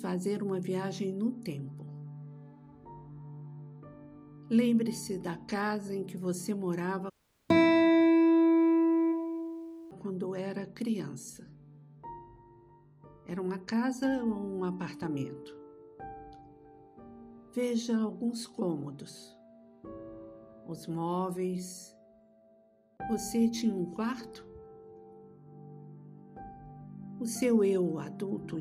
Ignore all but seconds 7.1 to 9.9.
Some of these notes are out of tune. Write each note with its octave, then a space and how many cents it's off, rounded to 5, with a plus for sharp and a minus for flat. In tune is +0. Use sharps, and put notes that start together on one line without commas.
E4 +0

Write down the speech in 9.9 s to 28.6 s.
quando era criança. Era uma casa ou um apartamento? Veja alguns cômodos, os móveis. Você tinha um quarto? O seu eu adulto